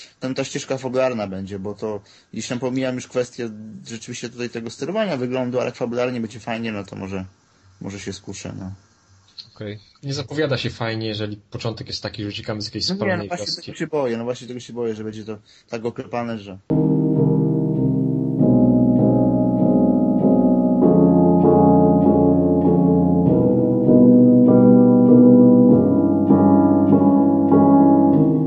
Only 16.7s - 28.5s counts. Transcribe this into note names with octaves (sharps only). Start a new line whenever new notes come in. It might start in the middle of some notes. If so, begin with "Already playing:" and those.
Already playing: C2 C3 D#3
C2 C3 D#3
C2 C3 D#3
B1 B2 G#3 C4
B1 B2 G#3 C4
B1 B2 G#3 C4
B1 B2 G#3 C4
F2 D3 F3 G#3 C#4
F2 D3 F3 G#3 C#4
F2 D3 F3 G#3 C#4
F2 D3 F3 G#3 C#4
C2 B2 G3 B3 D#4
C2 B2 G3 B3 D#4
C2 B2 G3 B3 D#4
C2 B2 G3 B3 D#4
G2 E3 G#3 C#4
G2 E3 G#3 C#4
G2 E3 G#3 C#4
G2 E3 G#3 C#4
C2 C3 D#3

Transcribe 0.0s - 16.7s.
tam ta ścieżka fabularna będzie, bo to gdzieś tam pomijam już kwestię rzeczywiście tutaj tego sterowania wyglądu, ale jak fabularnie będzie fajnie, no to może, może się skuszę, no. Okej. Nie zapowiada się fajnie, jeżeli początek jest taki, że uciekamy z jakiejś No nie, no spalonej właśnie wioski. tego się boję, no właśnie tego się boję, że będzie to tak oklepane, że...